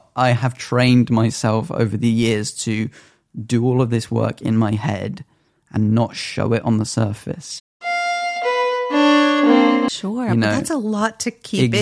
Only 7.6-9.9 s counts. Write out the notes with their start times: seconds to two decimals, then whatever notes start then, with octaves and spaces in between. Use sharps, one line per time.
7.83 F5
8.43 B4
8.91 D4 C#5
9.45 A#3 C4